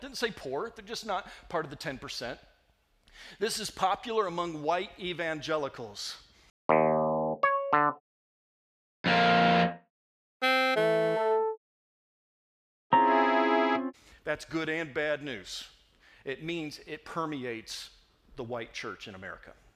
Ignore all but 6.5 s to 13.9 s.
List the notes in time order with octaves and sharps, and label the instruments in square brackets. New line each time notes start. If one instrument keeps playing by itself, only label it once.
[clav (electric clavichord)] D#2
C#5
D3
[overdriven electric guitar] F2 A#3
[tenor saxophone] C4
[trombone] E3 [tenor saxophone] A3
[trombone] A4
[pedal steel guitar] C4 C#4 F4 [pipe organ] E4 G#4 [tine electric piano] A#5